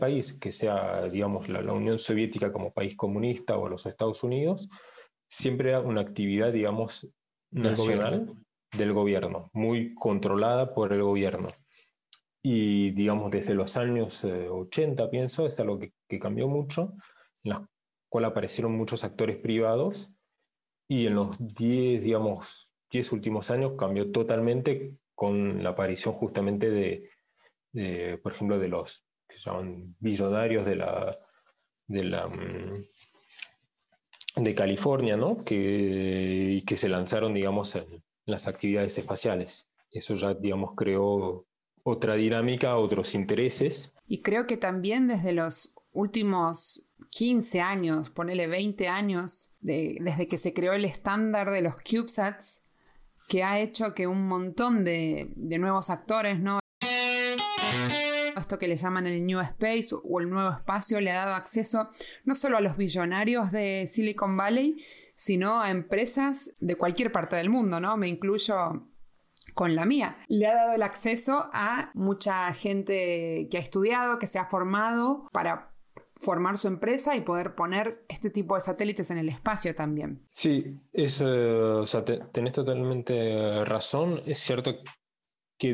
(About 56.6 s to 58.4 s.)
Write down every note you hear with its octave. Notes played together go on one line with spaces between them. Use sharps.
B3
G#4
G#3 F#4
B2
D4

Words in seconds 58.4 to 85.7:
Esto que le llaman el New Space o el nuevo espacio, le ha dado acceso no solo a los billonarios de Silicon Valley, sino a empresas de cualquier parte del mundo, ¿no? Me incluyo con la mía. Le ha dado el acceso a mucha gente que ha estudiado, que se ha formado para formar su empresa y poder poner este tipo de satélites en el espacio también. Sí, eso, o sea, tenés totalmente razón. Es cierto que,